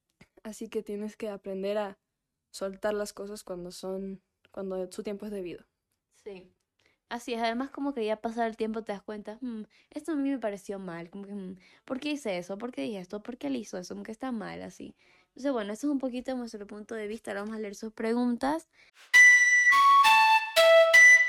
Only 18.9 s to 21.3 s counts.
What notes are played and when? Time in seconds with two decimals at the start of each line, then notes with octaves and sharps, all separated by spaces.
19.14 B6
19.72 C#6
20.04 A5
20.57 E5
20.94 B6